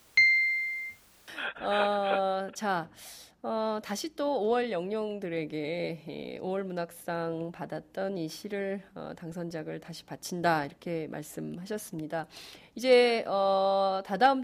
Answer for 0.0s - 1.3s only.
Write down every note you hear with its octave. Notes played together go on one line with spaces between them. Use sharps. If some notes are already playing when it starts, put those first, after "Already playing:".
C7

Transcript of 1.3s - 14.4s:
어, 자, 어, 다시 또 5월 영령들에게 5월 문학상 받았던 이 시를 어, 당선작을 다시 바친다 이렇게 말씀하셨습니다. 이제 어, 다다음